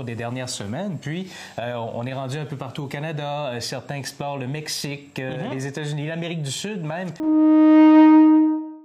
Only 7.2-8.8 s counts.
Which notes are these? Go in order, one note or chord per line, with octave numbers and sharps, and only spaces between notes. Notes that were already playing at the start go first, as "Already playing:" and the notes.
Already playing: D#4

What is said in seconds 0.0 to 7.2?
des dernières semaines, puis euh, on est rendu un peu partout au Canada, euh, certains explorent le Mexique, mm-hmm. les États-Unis, l'Amérique du Sud même.